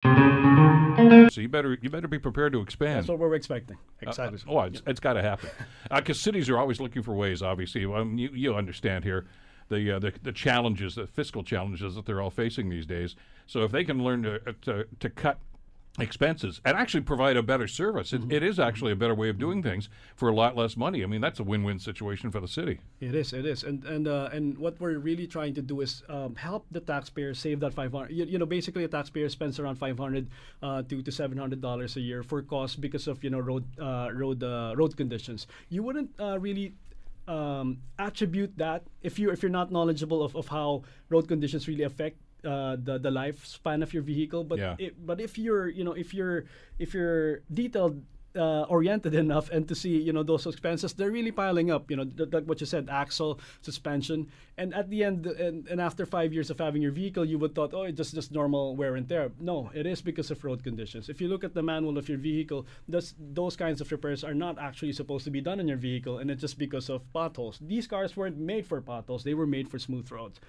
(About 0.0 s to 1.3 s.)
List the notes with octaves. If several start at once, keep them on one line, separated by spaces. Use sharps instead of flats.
C3
C#3
C#3
D#3
A#3
A#3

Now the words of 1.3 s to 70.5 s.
So you better you better be prepared to expand. That's what we're expecting. Uh, Exactly. oh, it's, it's got to happen because cities are always looking for ways. Obviously, um, you you understand here the, uh, the the challenges, the fiscal challenges that they're all facing these days. So if they can learn to uh, to, to cut expenses and actually provide a better service, it, it is actually a better way of doing things for a lot less money. I mean, that's a win-win situation for the city. It is, it is, and and uh, and what we're really trying to do is um, help the taxpayer save that five hundred. You, you know, basically, a taxpayer spends around five hundred uh, to to seven hundred dollars a year for costs because of you know road uh, road uh, road conditions. You wouldn't uh, really. Um, attribute that if you if you're not knowledgeable of, of how road conditions really affect uh, the the lifespan of your vehicle, but Yeah. it, but if you're you know if you're if you're detailed uh, oriented enough and to see you know those expenses they're really piling up you know th- like what you said axle suspension. And at the end and, and after five years of having your vehicle you would thought oh it's just just normal wear and tear. No it is because of road conditions. If you look at the manual of your vehicle that's, those kinds of repairs are not actually supposed to be done in your vehicle and it's just because of potholes. These cars weren't made for potholes they were made for smooth roads.